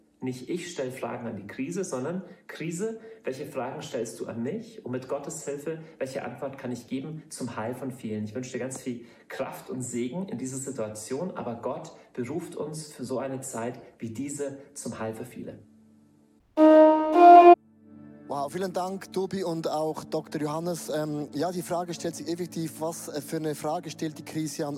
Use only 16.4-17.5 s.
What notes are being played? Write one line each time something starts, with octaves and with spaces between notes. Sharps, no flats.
D#4
F4